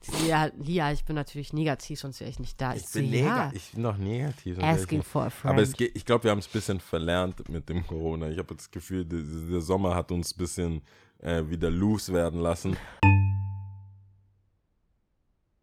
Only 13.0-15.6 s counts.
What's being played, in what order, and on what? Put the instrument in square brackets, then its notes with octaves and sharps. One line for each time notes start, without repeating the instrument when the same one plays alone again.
[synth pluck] G2 A5 D#7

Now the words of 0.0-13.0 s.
so, ja, Lia, ich bin natürlich negativ, sonst wäre ich nicht da. ich so, bin, ja, nega ich bin noch negativ. asking for a friend. Aber es ich glaube, wir haben es ein bisschen verlernt mit dem Corona. Ich habe das Gefühl, der, der Sommer hat uns ein bisschen äh, wieder loose werden lassen.